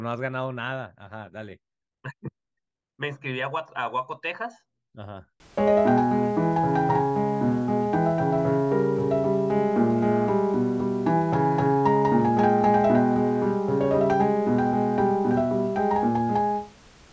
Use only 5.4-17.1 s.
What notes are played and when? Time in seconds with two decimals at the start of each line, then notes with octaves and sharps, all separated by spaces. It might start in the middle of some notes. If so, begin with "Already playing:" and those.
5.57 G#3 C#5
5.67 D#5
5.77 E5
5.85 B2 G5
5.98 G#5
6.11 G#3
6.37 E3
6.56 G#5
6.63 C#3
6.75 G5
6.89 C#3 A#5
6.95 G#5
7.16 G#3
7.41 B2
7.68 G#3
7.93 E3 G5
8.06 E5
8.18 C#3 G5
8.32 E5
8.45 C#3
8.71 G3 A#4
8.98 C#3
9.11 E5
9.24 G3
9.50 G#3
9.76 A#2
10.02 G#3
10.28 G3
10.54 B2
10.80 G3
11.06 E3 G#5
11.32 C#3 G#5
11.58 C#3 G#5
11.85 G#3 A#5
12.05 A#5
12.11 A#2
12.25 G#5
12.37 G#3 G#5
12.43 G5
12.64 G#3 G#5
12.74 G5
12.84 E5
12.90 B2
12.95 G5
13.16 G#3
13.42 G3
13.68 C#3
13.81 C#5
13.91 G3 D#5
14.01 E5
14.10 G5
14.20 G#3 G#5
14.47 B2
14.58 G5
14.73 G#3
14.98 G3 G5
15.24 B2
15.31 G5
15.37 E5
15.51 G3
15.76 G#3 G5
15.91 A#5
15.96 G#5
16.03 A#2
16.15 G#5
16.29 G#3
16.35 G#5